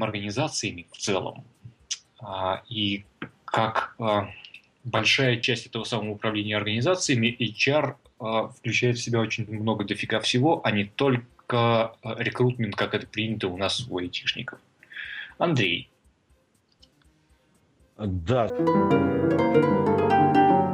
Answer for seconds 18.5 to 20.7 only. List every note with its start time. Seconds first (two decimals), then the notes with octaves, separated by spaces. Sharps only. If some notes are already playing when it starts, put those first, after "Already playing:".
Already playing: B3
18.59 E3
18.67 B4
18.75 G3
18.90 C#3 A#4
19.07 B3
19.23 E3
19.31 C#5
19.38 A#3 C5
19.54 D3 A#4
19.62 B4
19.71 G3
19.86 G2 A4
19.98 A#3 G#4
20.10 G4
20.18 D3
20.35 D4 G4
20.50 F#3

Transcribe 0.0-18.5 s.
организациями в целом. А, и как большая часть этого самого управления организациями, HR а, включает в себя очень много дофига всего, а не только а, рекрутмент, как это принято у нас у айтишников. Андрей. Да,